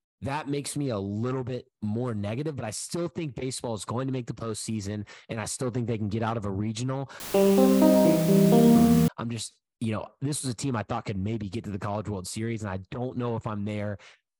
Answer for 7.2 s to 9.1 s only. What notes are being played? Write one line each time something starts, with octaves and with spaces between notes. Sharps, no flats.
G3
C4
D#4
E3
G3
A#3
E2